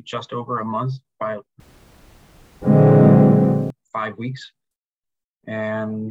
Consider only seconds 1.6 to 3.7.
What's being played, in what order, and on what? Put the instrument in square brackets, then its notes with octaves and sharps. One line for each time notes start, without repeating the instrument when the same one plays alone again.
[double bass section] A#2 D3 E3 F#3 G#3 C4